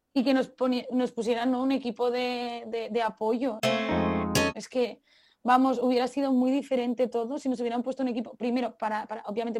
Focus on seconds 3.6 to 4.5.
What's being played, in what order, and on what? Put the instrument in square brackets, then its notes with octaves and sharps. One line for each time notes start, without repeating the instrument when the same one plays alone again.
[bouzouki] A3 C4 C#4 [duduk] A#3
[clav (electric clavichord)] F2 D#4 [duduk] G#3
[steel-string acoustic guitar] C#4 A4 D#5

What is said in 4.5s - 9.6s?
Es que, vamos, hubiera sido muy diferente todo si nos hubieran puesto un equipo, primero, para, obviamente